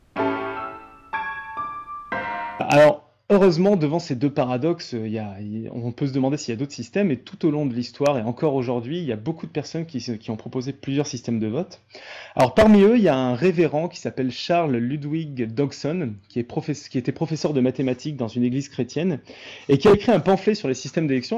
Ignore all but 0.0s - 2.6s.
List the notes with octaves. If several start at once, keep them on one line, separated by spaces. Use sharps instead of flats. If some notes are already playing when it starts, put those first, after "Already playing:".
A2 C#4 E4 G4 A4
E6
A5 C#6 G#6 D7
D6
G#2 C5 F5 G6 B6